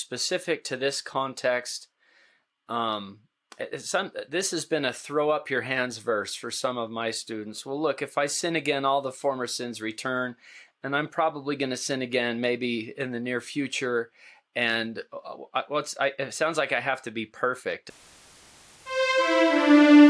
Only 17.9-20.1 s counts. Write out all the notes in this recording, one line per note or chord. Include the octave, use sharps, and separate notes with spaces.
C5
E4
D4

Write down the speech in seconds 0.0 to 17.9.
specific to this context um, some this has been a throw up your hands verse for some of my students. Well, look, if I sin again, all the former sins return, and I'm probably going to sin again, maybe in the near future. And uh, what's I, it sounds like I have to be perfect.